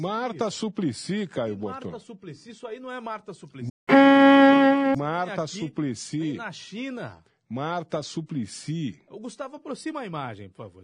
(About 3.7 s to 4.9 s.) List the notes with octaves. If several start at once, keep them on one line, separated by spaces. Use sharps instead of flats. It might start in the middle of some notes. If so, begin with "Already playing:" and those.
C#4